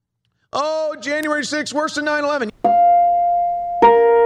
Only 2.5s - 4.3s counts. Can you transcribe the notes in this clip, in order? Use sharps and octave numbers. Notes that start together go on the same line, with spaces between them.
F5
A#4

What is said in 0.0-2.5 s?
Oh, January 6th, worse than 9 11.